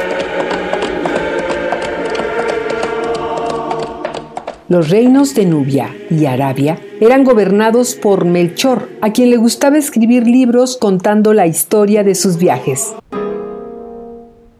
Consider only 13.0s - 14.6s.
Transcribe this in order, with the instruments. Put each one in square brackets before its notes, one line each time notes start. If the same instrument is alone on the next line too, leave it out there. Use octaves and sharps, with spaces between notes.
[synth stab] E3 G3 C4 [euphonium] A#3 [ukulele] G#4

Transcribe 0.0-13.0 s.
Los reinos de Nubia y Arabia eran gobernados por Melchor, a quien le gustaba escribir libros contando la historia de sus viajes.